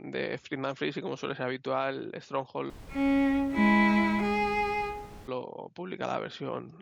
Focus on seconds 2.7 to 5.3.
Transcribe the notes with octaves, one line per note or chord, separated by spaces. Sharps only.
C#4
G#3 E4
G#4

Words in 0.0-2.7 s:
de Friedman Fries, y como suele ser habitual, Stronghold